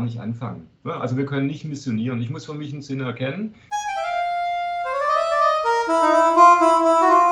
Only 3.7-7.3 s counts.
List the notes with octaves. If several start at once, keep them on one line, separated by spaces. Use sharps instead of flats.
G#5
G5
E5
F5
C5
C#5
D5
D#5
E5
D5
D#5
A#4
E4
D#4
E4
F4
E4
E4
F#4
F4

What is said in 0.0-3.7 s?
nicht anfangen. Also wir können nicht missionieren. Ich muss für mich einen Sinn erkennen.